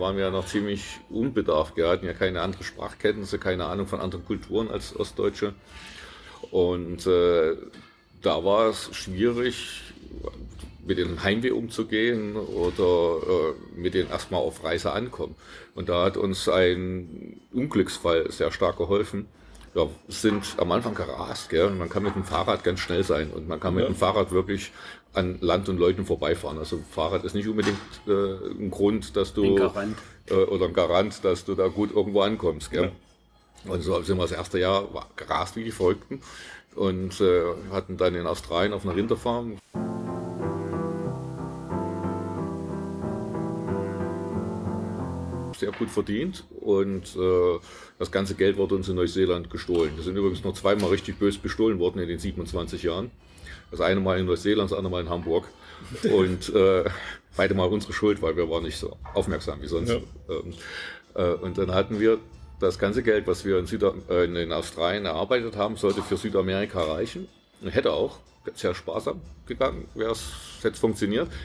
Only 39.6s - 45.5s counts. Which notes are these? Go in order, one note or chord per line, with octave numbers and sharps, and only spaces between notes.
B1 A2 F3 A3 C4
B1 A2 F3 A3 C4
G2 E3 G3 B3 F4
G2 E3 G3 B3 F4
C2 C3 E3
C2 C3 E3
G2 F3 C4 E4 A4
G2 F3 C4 E4 A4
F2 E3 G3
F2 E3 G3
B1 A2 E3 G3
B1 A2 E3 G3
G2 F3 B3 E4 G4
G2 F3 B3 E4 G4
A1 G2 F3 A3
A1 G2 F3 A3
F1 F2 C3 F3 B3
C3 F3 B3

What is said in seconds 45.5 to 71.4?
sehr gut verdient und äh, das ganze Geld wurde uns in Neuseeland gestohlen. Wir sind übrigens noch zweimal richtig böse bestohlen worden in den 27 Jahren. Das eine Mal in Neuseeland, das andere Mal in Hamburg und äh, beide mal unsere Schuld, weil wir waren nicht so aufmerksam wie sonst. Ja. Ähm, äh, und dann hatten wir das ganze Geld, was wir in, Süda äh, in Australien erarbeitet haben, sollte für Südamerika reichen. Hätte auch sehr sparsam gegangen, wäre es jetzt funktioniert,